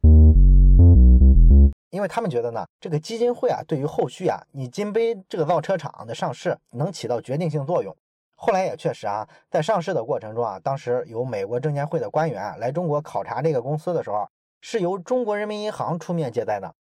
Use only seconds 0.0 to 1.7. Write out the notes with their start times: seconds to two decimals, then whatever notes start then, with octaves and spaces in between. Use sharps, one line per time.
0.04 D#2
0.35 F#1
0.79 F2
0.95 B1
1.21 C2
1.35 E1
1.50 C#2